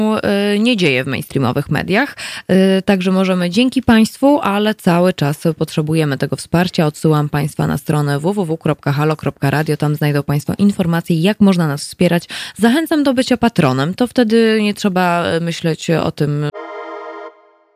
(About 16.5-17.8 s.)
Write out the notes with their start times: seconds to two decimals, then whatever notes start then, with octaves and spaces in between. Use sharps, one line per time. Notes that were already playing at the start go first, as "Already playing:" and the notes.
16.54 E4 G#4 A#4 D#5 F5 C6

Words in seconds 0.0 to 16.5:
e, nie dzieje w mainstreamowych mediach. E, także możemy dzięki Państwu, ale cały czas potrzebujemy tego wsparcia. Odsyłam Państwa na stronę www.halo.radio. Tam znajdą Państwo informacje, jak można nas wspierać. Zachęcam do bycia patronem. To wtedy nie trzeba myśleć o tym,